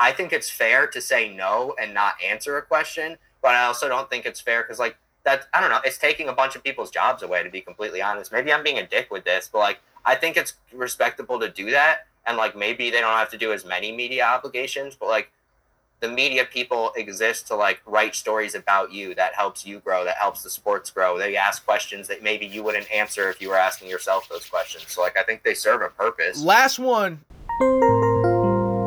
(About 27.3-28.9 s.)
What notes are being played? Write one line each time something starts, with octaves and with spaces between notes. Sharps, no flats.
A#5
C4 C5 C6
A#4 A#5
A2
A#4 A#5
A2
F4 F5
G3